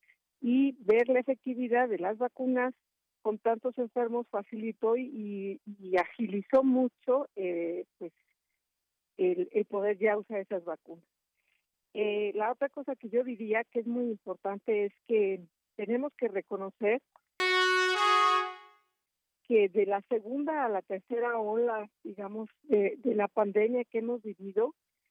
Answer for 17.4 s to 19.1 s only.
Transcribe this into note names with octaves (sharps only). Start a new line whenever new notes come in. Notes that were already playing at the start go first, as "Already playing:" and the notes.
Already playing: F#4
F#4 G#4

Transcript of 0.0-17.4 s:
y ver la efectividad de las vacunas con tantos enfermos facilitó y, agilizó mucho eh, pues el, el poder ya usar esas vacunas. Eh, la otra cosa que yo diría que es muy importante es que tenemos que reconocer